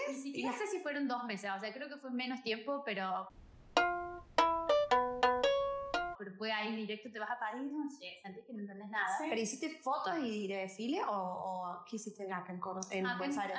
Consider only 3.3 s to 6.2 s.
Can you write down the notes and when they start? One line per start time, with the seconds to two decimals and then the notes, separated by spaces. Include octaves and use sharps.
3.77 F4
4.38 E4
4.69 D5
4.91 B3
5.23 B3
5.43 C#5
5.94 F4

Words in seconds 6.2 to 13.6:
pero fue ahí directo, te vas a París, no sé, sentís que no entendés nada. Sí. ¿Pero hiciste fotos y de desfile o, o qué hiciste acá en, en Acá Buenos en Aires?